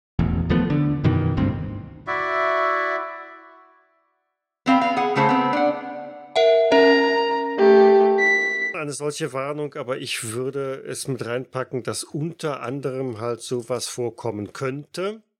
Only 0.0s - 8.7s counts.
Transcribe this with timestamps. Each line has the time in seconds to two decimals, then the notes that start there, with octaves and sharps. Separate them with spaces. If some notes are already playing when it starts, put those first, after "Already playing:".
0.19 E1 A1 E2
0.50 D#2 F3 A3 B3
0.70 D3
1.04 F#2 B2 D#3 E3
1.37 G#1 D2 G2 C4
2.07 E4 F#4 D5 E5
4.66 B3 C4 F5
4.81 B3 F5
4.97 G#4 F#5
5.16 C#3 A3 G#4 C5
5.29 B3 C4
5.53 D4 F#5
6.36 A#4 E5 F#5
6.72 C#4 A#4 E5 A#5
7.58 A3 G4
8.19 B6